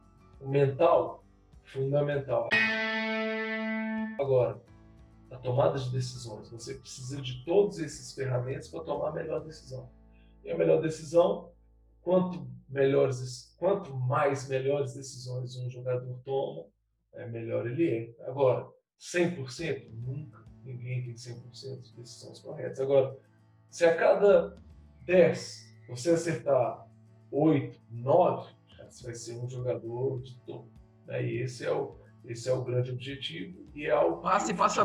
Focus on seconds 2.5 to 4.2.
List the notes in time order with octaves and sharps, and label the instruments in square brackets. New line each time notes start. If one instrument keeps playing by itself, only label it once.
[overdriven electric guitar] A3 [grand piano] A#6 D#7